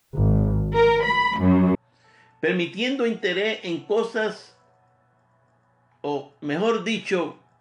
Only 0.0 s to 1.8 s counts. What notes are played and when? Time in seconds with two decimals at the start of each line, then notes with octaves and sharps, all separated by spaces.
0.14 G#1
0.75 A#4
1.04 B5
1.40 F#2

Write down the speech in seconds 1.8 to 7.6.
permitiendo interés en cosas o mejor dicho,